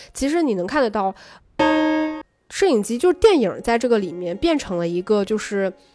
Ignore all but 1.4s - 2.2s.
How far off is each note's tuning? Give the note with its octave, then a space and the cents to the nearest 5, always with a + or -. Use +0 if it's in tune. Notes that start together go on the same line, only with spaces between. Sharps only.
D#4 +0 C#5 -35 A5 +20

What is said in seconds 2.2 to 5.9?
摄影机就是电影在这个里面变成了一个就是